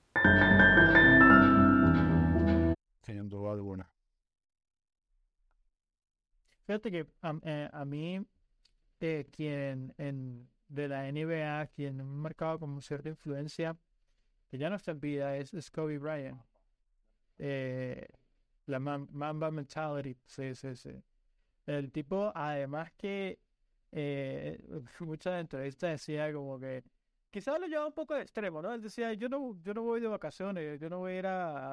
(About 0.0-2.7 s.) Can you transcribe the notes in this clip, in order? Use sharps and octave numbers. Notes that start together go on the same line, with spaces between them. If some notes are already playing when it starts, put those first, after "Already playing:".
A6
G1 G6
A6
G1
G6
E3 G6
A6
C3
E6
G2 F6
G2
E2
E2
E3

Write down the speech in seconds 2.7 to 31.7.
sin duda alguna. Fíjate que eh, a mí, eh, quien en, de la NBA, quien me ha marcado como cierta influencia, que ya no está en vida, es, es Kobe Bryant. Eh, la Mamba Mentality, sí, sí, sí. El tipo, además que eh, muchas entrevistas decía como que quizás lo llevaba un poco de extremo, ¿no? Él decía, yo no, yo no voy de vacaciones, yo no voy a ir a